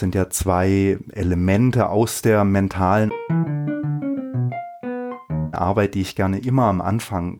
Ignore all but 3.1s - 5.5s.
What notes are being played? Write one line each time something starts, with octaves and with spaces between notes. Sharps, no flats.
A#4
E3
D3
D4
D3
C#4
C4
B2
F5
B3
C6
D#2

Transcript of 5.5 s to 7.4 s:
Arbeit, die ich gerne immer am Anfang